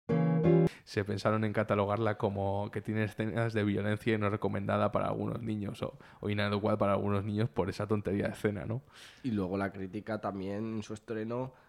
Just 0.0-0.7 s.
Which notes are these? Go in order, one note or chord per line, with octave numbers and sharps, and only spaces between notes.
C#3 E3 A#3
E3 G3 C#4 F4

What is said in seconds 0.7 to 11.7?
se, pensaron en catalogarla como que tiene escenas de violencia y no recomendada para algunos niños o, o inadecuada para algunos niños por esa tontería de escena, ¿no? Y luego la crítica también en su estreno